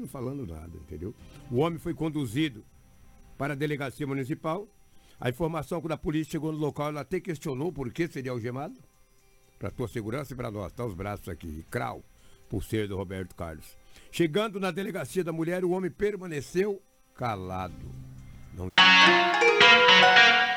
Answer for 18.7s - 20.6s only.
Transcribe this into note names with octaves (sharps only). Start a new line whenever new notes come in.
F#3 C#4
D#4
F4
G#4
A#4
G#4
A#3 B4
F#3
F#5
A#3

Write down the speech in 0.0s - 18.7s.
não falando nada, entendeu? O homem foi conduzido para a delegacia municipal. A informação quando a polícia chegou no local, ela até questionou por que seria algemado. Para tua segurança e para nós, tá os braços aqui, crau, pulseira do Roberto Carlos. Chegando na delegacia da mulher, o homem permaneceu calado. Não